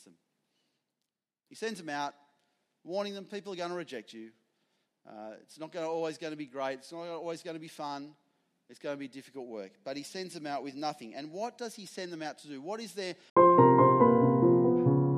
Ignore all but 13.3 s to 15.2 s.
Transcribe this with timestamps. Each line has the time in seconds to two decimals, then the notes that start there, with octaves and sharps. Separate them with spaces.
13.36 F3 C5 C6
13.58 C3 A#4 A#5
13.78 C3 C5 C6
14.00 A#3 B4 B5
14.22 C3
14.42 F3
14.64 B3
14.85 C#3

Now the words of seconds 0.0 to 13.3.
them. He sends them out, warning them people are going to reject you. Uh, it's not going to, always going to be great. It's not always going to be fun. It's going to be difficult work. But he sends them out with nothing. And what does he send them out to do? What is their